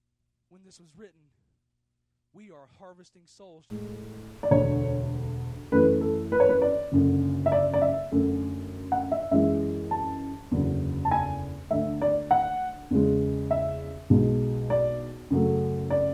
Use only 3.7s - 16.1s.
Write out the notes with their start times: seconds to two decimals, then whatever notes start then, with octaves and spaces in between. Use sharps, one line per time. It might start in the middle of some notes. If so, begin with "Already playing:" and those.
Already playing: A2 G#3
4.43 D5
4.51 E1 D2 D3 C#5
5.72 F#2 E3 A3 B4
6.01 A4
6.32 B4
6.40 C#5
6.49 B4
6.62 D5
6.92 F#1 F#2 D3
7.46 E5
7.52 D5
7.74 D5
7.82 E5
8.11 F#2 D3 A3
8.92 F#5
9.12 E5
9.31 F#2 E3 G#3 E5
9.91 A5
10.51 F#1 E2 D3 F#3
11.05 A5
11.11 G#5
11.70 D2 D3 A3 E5
12.02 D5
12.31 F#5
12.91 E2 C#3 G#3
13.51 E5
14.10 B1 B2 G#3
14.70 D5
15.30 F#2 C#3 F#3 A3
15.90 D5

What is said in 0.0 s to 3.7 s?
when this was written, we are harvesting souls.